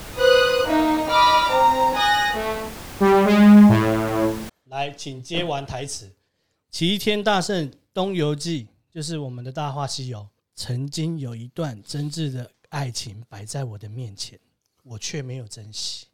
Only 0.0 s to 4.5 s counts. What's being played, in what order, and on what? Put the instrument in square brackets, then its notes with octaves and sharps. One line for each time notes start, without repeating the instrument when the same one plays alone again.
[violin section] B4 C5 D#6 F#6
A#3 D#4 E5
D#5 B5 D6 F6
C4 A#5
G#5 D#6 F#6 A#6
A3
[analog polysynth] G3
G#3
A2